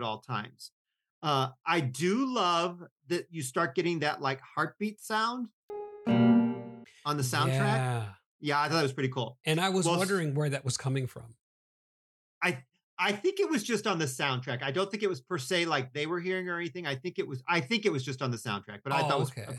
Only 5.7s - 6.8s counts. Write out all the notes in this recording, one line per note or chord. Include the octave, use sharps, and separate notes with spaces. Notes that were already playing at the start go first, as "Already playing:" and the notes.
Already playing: G#4
B2 G3 A#3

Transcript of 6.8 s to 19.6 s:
on the soundtrack. Yeah, Yeah. I thought that was pretty cool. And I was Well, wondering where that was coming from. I think it was just on the soundtrack. I don't think it was per se like they were hearing or anything. I think it was. I think it was just on the soundtrack, but I Oh, thought it was a